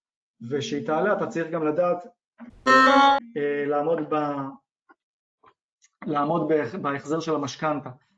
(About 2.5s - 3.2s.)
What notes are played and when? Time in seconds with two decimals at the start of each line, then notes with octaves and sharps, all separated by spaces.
2.67 C4
2.87 C#4